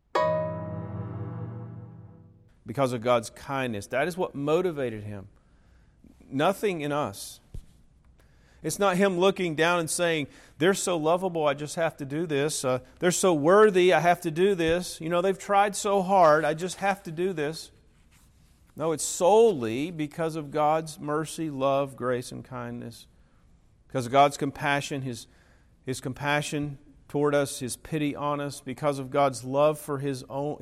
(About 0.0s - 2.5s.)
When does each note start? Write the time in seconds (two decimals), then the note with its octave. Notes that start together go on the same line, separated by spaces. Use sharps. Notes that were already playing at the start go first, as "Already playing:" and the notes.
0.15 G2 A#2 E3 D#4 B4 C#5 D#5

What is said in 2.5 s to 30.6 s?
because of God's kindness. That is what motivated him. Nothing in us. It's not him looking down and saying, They're so lovable, I just have to do this. Uh, they're so worthy, I have to do this. You know, they've tried so hard, I just have to do this. No, it's solely because of God's mercy, love, grace, and kindness because of God's compassion, His, His compassion toward us, His pity on us, because of God's love for His own,